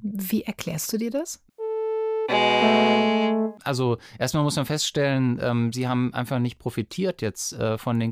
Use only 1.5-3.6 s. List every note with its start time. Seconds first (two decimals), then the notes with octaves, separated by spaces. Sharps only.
1.60 A4
2.29 B2 G#3
2.62 A3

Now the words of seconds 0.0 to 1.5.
Wie erklärst du dir das?